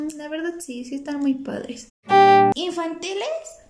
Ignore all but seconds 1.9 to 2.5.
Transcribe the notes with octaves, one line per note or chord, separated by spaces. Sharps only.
A#2 G3 D4 G4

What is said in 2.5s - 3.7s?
Infantiles,